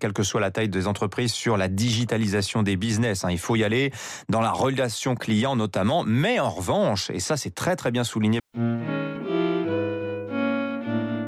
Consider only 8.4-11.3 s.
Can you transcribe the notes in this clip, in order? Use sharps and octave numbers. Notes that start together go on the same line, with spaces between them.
A#2
D#3 G#3 C#4
F3 E4 G4
G#2 B4
A#3 C#4
A2 A#3 D4